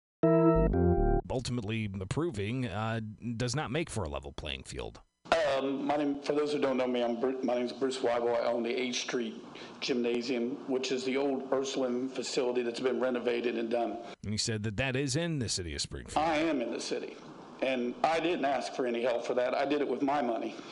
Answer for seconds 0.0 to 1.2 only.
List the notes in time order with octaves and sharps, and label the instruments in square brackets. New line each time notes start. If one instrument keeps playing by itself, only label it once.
[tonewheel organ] E3 A#4 E5 [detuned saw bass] E4
[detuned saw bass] G1
[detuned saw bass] F2 [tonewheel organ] F4 G4
[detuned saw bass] D1